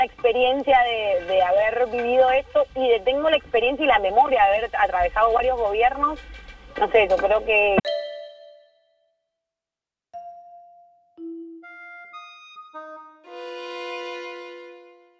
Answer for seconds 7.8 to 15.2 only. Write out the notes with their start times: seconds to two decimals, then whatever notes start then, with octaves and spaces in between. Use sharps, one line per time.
7.85 D5 E5 G7
10.14 F5
11.18 E4
11.63 F5
12.13 D#6
12.74 D#4
13.26 F4 B4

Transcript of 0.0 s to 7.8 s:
la experiencia de, de haber vivido esto y de tengo la experiencia y la memoria de haber atravesado varios gobiernos, no sé, yo creo que,